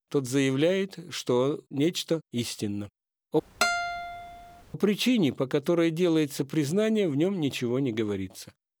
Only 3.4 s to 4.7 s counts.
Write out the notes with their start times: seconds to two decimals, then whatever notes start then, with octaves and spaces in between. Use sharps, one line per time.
3.61 F5